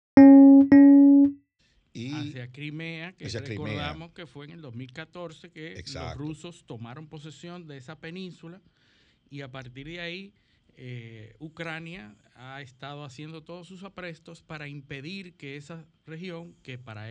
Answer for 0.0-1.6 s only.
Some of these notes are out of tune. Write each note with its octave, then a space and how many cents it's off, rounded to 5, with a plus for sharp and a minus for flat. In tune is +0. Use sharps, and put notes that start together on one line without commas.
C#4 -15
C#4 +20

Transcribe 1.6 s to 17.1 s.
Y hacia Crimea, que hacia Crimea. recordamos que fue en el 2014 que Exacto. los rusos tomaron posesión de esa península y a partir de ahí eh, Ucrania ha estado haciendo todos sus aprestos para impedir que esa región, que para